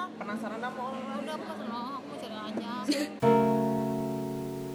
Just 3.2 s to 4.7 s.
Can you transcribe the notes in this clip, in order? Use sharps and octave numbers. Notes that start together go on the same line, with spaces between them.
C#3 F#3 A3 A#4